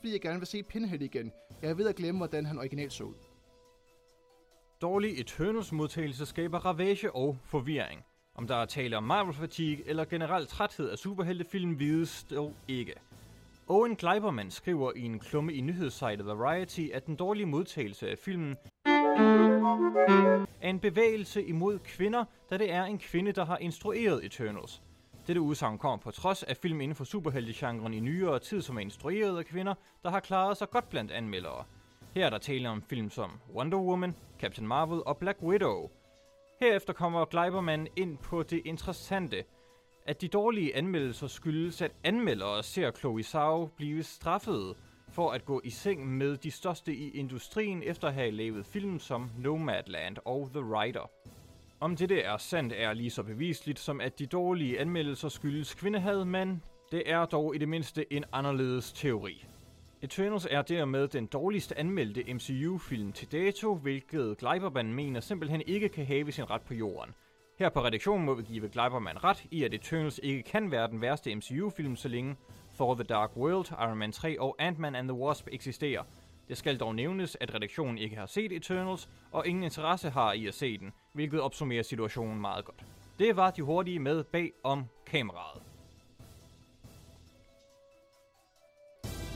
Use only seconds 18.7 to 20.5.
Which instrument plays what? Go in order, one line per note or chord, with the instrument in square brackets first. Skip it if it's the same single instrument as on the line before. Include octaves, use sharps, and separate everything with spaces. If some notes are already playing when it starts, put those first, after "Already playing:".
[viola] D4 [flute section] F4
[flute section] A4 C#5 F#5
[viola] A3 [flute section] C#4
[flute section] F4 G#4
C5
F5 A#5 C#6
F4
G#4 C#5 F#5
[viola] G3 [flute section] F#4
[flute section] A4 C#5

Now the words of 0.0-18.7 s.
fordi jeg gerne vil se Pinhead igen. Jeg er ved at glemme, hvordan han originalt så ud. Dårlig Eternals modtagelse skaber ravage og forvirring. Om der er tale om Marvel fatigue eller generelt træthed af superheltefilm vides dog ikke. Owen Gleiberman skriver i en klumme i nyhedssejtet Variety, at den dårlige modtagelse af filmen